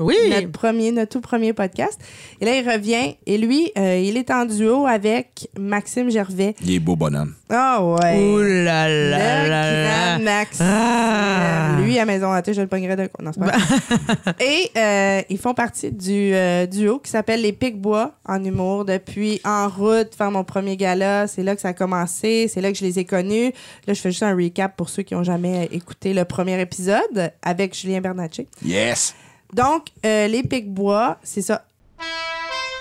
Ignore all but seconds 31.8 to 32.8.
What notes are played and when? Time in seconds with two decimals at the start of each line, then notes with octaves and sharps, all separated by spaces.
32.00 E4
32.50 C5